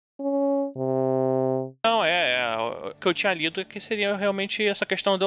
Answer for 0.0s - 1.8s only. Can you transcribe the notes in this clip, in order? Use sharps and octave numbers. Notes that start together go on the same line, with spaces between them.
C#4
C3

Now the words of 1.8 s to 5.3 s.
Não, é, é, O que eu tinha lido é que seria realmente essa questão da